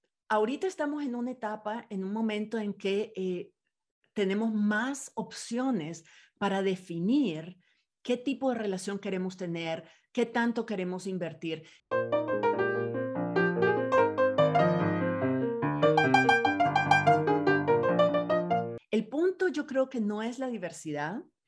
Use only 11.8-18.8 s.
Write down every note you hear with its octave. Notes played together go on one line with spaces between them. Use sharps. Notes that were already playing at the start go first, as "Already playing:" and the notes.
A#2 C5
D#4 D5
C5
G#3
A#4
A#2
G4
A#2
C4
A#1
F3 G4
A#2
G4
G#4
C4
C5
G#2 A#4
C4 C5
G#1 D5
F5
F3 D#5
G#2
C4
C3
A#3
D2
D#3 D5
G5
C3
G5
A#3 G5
G2 G5
F5
G1
G5
G1
G5
D#3 F5
G2 G#4
G1 G4
A#2 A#4
C5
A#1
D5
A#1
D5
F3 D#5
A#2 F5